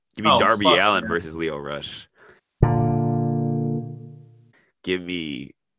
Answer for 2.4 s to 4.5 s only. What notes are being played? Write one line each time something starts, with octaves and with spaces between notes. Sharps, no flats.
A#2 D3